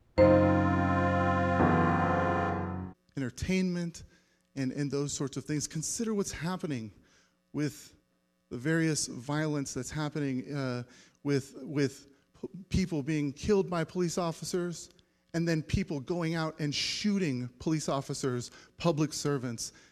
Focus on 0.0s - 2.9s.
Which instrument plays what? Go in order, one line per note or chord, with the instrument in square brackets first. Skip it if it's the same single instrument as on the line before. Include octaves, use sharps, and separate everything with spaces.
[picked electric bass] F#2 C#3 [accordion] C4 F4 [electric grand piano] D#4 [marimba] C5
[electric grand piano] E2 B2 D3